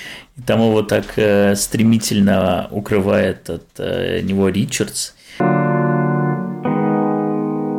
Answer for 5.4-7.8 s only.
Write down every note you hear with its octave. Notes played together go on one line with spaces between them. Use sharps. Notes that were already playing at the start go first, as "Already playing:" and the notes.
Already playing: D3 F#3 A#3 D4 F4
D#3 G#3 B3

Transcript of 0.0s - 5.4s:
И там его так э, стремительно укрывает от него Ричардс.